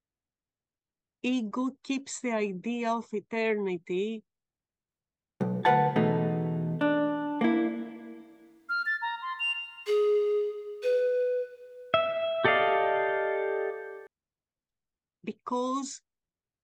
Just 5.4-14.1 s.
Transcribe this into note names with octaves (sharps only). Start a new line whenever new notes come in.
B1
D2 C#3 A#4 B4 F#5 A5
E2 B2 A3 D#4
D4
A#3 E4
F6
A6
A#5
C6
F7
G#4
B4
E5
G4 A4 D5 D#5 F5